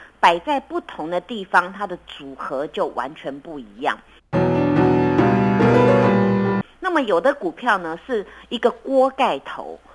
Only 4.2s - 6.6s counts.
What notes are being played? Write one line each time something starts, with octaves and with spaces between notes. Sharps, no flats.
E2 B2 F#3
D4
E2 B2 F#3 F#4
C#2 B2 G3
C#2 B2 G3 A#4
B4
C#5
A#2 G3 B4
G3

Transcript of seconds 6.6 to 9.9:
那么有的股票呢是一个锅盖头，